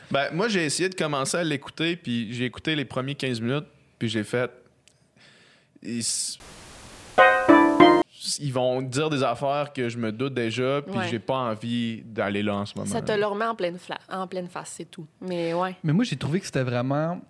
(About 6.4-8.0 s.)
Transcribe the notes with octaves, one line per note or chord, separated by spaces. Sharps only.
C5 D#5 F#5
D4 E4 D5
D#4 F4 C6